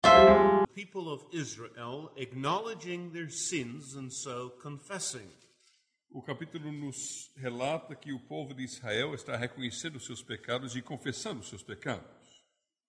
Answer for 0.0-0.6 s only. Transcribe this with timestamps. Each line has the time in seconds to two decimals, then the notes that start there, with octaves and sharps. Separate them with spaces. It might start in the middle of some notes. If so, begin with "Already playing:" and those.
0.04 F3 F4 C5 E5
0.15 G3
0.27 G#3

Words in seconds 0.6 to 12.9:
people of Israel acknowledging their sins and so confessing. O capítulo nos relata que o povo de Israel está reconhecendo os seus pecados e confessando os seus pecados.